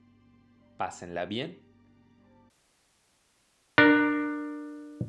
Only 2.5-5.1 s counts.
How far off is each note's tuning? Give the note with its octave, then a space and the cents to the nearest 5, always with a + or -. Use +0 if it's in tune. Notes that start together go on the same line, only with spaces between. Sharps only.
D4 +15 A#4 +0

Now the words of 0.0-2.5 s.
Pásenla bien.